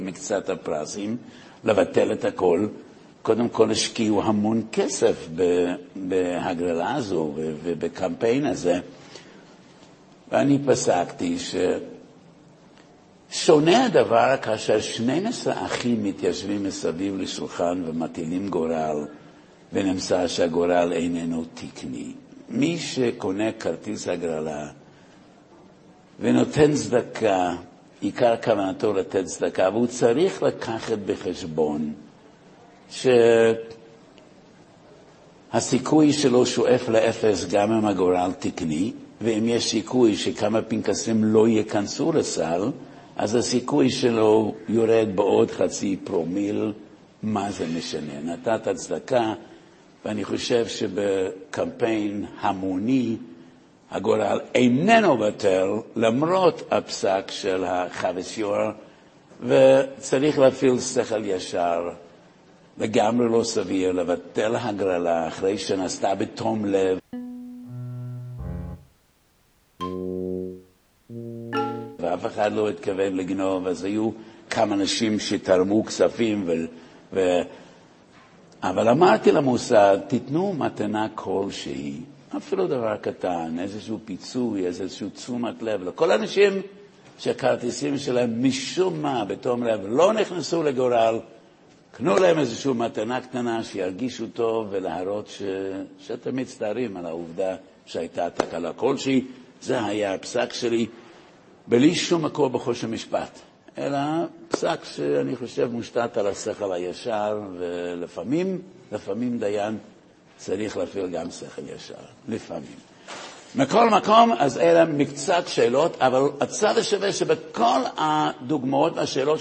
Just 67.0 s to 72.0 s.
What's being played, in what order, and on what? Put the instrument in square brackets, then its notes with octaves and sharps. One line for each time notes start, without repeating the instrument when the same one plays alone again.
[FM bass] B3
[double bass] B2
[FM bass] C2 [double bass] F2 C#3
[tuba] F#2 [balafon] C6
[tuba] A#2
[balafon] C#4 A4 G#5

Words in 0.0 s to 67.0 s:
מקצת הפרסים, לבטל את הכל קודם כל השקיעו המון כסף בהגרלה הזו ובקמפיין הזה, ואני פסקתי ששונה הדבר כאשר 12 אחים מתיישבים מסביב לשולחן ומטילים גורל, ונמצא שהגורל איננו תקני. מי שקונה כרטיס הגרלה ונותן צדקה, עיקר כוונתו לתת צדקה, והוא צריך לקחת בחשבון שהסיכוי שלו שואף לאפס גם אם הגורל תקני, ואם יש סיכוי שכמה פנקסים לא ייכנסו לסל, אז הסיכוי שלו יורד בעוד חצי פרומיל, מה זה משנה? נתת צדקה, ואני חושב שבקמפיין המוני הגורל איננו בטל, למרות הפסק של החוויסיור, וצריך להפעיל שכל ישר. לגמרי לא סביר לבטל הגרלה אחרי שנעשתה בתום לב